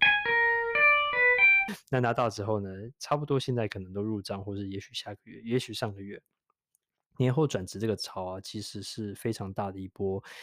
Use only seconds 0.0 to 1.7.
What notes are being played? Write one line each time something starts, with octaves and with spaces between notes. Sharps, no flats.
G#5
A#4
D5
B4
G5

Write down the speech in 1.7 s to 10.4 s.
那拿到之后呢，差不多现在可能都入账，或者也许下个月，也许上个月，年后转职这个潮啊，其实是非常大的一波